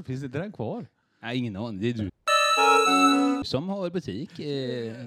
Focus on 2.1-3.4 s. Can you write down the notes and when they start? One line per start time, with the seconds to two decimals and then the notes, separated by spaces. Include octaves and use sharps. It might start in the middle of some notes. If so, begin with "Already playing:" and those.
2.28 D5 D#5 E6
2.57 C#4 A4 A#4 G#5
2.87 F#3 C#4 F#5
3.11 B3